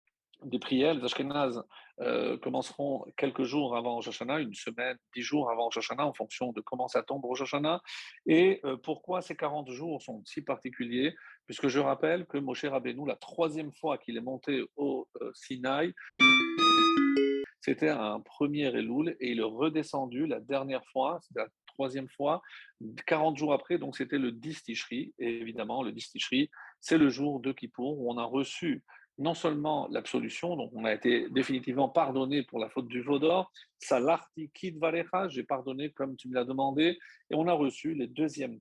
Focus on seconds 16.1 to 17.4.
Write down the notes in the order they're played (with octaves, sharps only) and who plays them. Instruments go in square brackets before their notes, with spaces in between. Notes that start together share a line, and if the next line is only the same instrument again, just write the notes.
[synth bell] C4 [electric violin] D6
[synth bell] E4
[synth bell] E4 [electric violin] D#6
[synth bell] E4
C#4
G#4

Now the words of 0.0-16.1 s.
des prières. Les Ashkenaz euh, commenceront quelques jours avant Rosh une semaine, dix jours avant Rosh en fonction de comment ça tombe Rosh Hashanah. Et euh, pourquoi ces 40 jours sont si particuliers? Puisque je rappelle que Moshe Rabbeinu, la troisième fois qu'il est monté au euh, Sinaï,